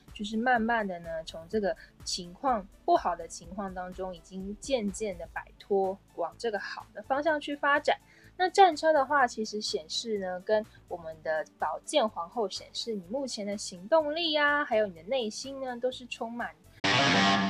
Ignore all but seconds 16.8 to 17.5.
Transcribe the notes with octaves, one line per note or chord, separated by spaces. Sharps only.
G2
B2
C#3
F2
G2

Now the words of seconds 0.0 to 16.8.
就是慢慢的呢从这个情况不好的情况当中，已经渐渐的摆脱，往这个好的方向去发展。那战车的话，其实显示呢，跟我们的宝剑皇后显示，你目前的行动力啊，还有你的内心呢，都是充满